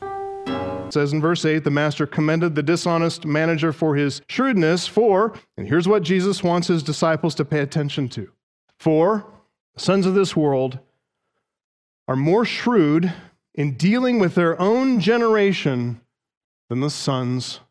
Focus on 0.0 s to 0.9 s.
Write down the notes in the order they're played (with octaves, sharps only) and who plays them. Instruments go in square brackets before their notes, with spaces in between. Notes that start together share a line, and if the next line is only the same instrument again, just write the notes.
[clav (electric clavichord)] G4
[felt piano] F#2 D3 [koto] A#2 G3 E5 [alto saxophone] C#4